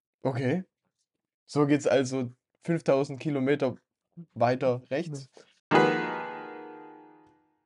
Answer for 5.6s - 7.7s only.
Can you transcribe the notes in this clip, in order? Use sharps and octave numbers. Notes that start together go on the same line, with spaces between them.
D#3 F3 A#3 F#4 G#4 B4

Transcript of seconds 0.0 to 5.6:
okay. So geht's also 5000 Kilometer weiter rechts